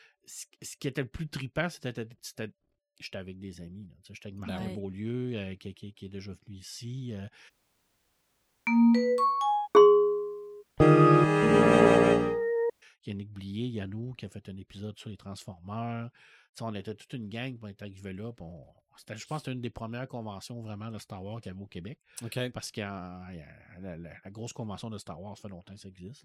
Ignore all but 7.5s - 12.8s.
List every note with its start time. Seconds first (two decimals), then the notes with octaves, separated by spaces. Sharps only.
8.67 A#3
8.95 B4
9.18 C#6
9.41 G#5
9.75 G#4 C6
10.80 D3 D#3 G3 F4 G#4 D#6
11.42 A#1 A3 A#4
11.89 A#4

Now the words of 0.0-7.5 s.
ce ce qui était le plus trippant, c'était. J'étais avec des amis. J'étais avec Martin Ouais. Beaulieu, euh, qui, qui- qui est déjà venu ici. euh,